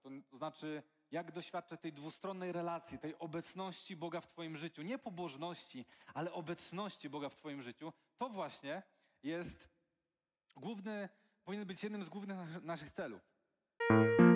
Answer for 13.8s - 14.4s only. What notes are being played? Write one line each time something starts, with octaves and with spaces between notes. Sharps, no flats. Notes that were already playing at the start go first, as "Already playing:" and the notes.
Already playing: A#4
A2
F3 A#3